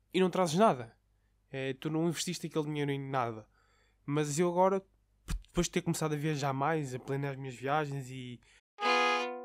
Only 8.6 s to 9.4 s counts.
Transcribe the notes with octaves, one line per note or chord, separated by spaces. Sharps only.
B3 F4 G#4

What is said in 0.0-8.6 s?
e não trazes nada. É, tu não investiste aquele dinheiro em nada. Mas eu agora, depois de ter começado a viajar mais, a planear as minhas viagens e,